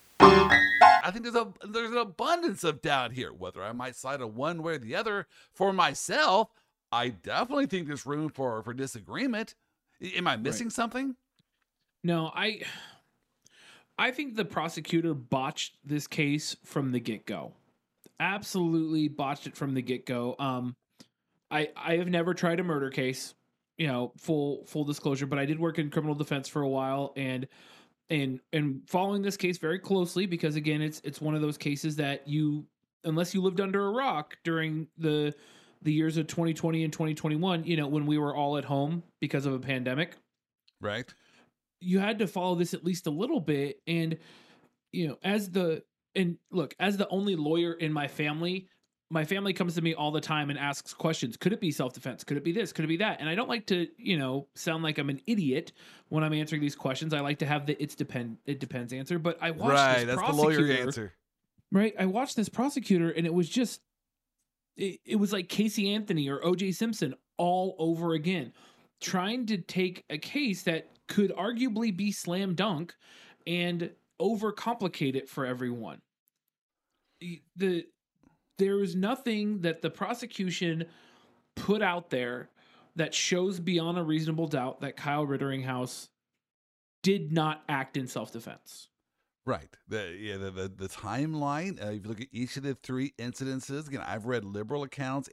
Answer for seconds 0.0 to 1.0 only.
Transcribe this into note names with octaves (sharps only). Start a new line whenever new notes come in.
D#2 F#3 G3 C6 D6
G#6 A#6 B6
F5 F#5 G#5 A5 C6